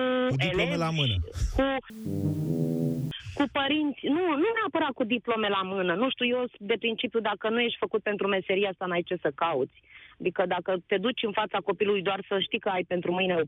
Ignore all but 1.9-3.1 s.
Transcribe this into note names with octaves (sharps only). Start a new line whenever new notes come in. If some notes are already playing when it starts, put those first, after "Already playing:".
Already playing: A3
G2 D#3
D3
D#3
E2 C3
C#3
C3